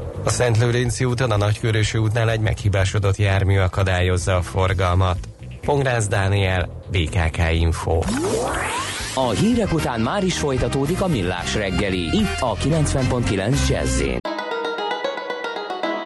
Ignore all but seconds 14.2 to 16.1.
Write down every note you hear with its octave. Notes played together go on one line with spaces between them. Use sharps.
G#3 D#4 E4
B4
A#4
A#4
G#4
B4
C#5
B4
B4
A#4
G#4
F#4
G#3 B3 D#4 E4